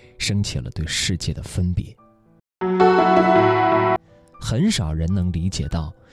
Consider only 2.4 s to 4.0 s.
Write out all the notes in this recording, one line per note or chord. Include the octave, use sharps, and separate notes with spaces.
F#3
F#4 A4
F#3 E4
E4
A2
A2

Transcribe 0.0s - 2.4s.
升起了对世界的分别。